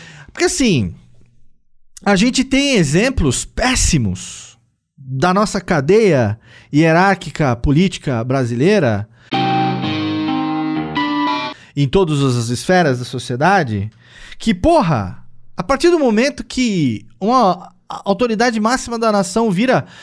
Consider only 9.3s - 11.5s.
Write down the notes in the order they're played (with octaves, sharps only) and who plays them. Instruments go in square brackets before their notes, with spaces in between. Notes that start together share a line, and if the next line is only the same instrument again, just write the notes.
[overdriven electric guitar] C3 F#3 [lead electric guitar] D#4 G5
[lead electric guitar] G#2 [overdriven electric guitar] D#3
[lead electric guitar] C4
D#2
[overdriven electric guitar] D4 [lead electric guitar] B5
[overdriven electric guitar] D#5 A5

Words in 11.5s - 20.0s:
em todas as esferas da sociedade, que, porra, a partir do momento que uma autoridade máxima da nação vira